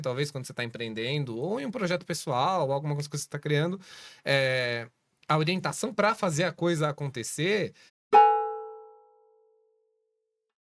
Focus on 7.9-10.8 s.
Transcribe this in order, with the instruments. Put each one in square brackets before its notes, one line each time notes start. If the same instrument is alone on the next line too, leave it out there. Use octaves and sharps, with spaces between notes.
[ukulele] A4 B4 G#5 A#5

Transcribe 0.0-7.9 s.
talvez, quando você está empreendendo, ou em um projeto pessoal, ou alguma coisa que você está criando, é, a orientação para fazer a coisa acontecer